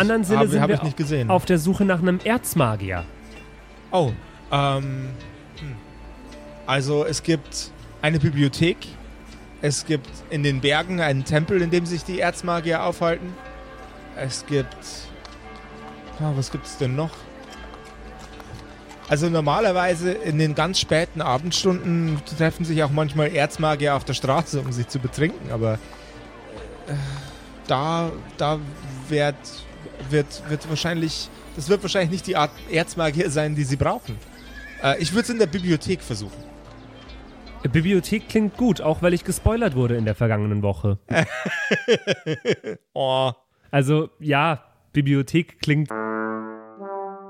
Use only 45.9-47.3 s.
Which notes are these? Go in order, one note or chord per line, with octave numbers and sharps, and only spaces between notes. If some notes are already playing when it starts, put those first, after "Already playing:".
Already playing: A2
G3